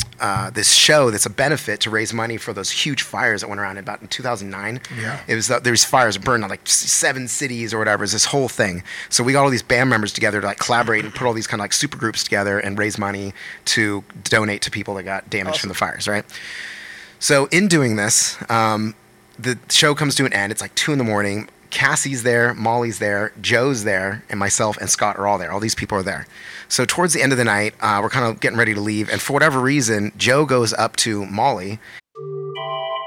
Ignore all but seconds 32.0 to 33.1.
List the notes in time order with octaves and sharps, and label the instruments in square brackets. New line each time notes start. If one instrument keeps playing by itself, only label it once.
[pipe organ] D3 G4
E5 G5 B5 C6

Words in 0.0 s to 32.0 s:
uh, this show that's a benefit to raise money for those huge fires that went around about in 2009. Yeah. It was uh, there was fires burned on like seven cities or whatever. It's this whole thing. So we got all these band members together to like collaborate and put all these kind of like super groups together and raise money to donate to people that got damaged from the fires. Right. So in doing this, um, the show comes to an end. It's like two in the morning. Cassie's there, Molly's there, Joe's there, and myself and Scott are all there. All these people are there. So towards the end of the night, uh, we're kind of getting ready to leave, and for whatever reason, Joe goes up to Molly